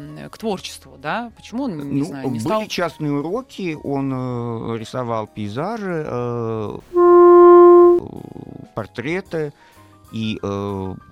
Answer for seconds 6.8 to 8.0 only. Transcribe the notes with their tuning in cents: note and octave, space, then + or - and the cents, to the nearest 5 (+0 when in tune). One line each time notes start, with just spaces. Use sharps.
F4 +5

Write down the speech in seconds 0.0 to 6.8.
к творчеству, да? Почему он, не ну, знаю, не были стал... частные уроки, он рисовал пейзажи,